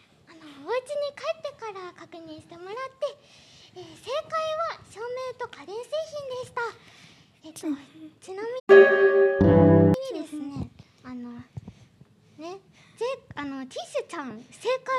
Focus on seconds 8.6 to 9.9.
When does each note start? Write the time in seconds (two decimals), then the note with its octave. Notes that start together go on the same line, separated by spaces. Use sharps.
8.69 G4 C#5 D#5
9.41 G2 E3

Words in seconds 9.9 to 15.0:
みにですねあのね。ジェあのティッシュちゃん正解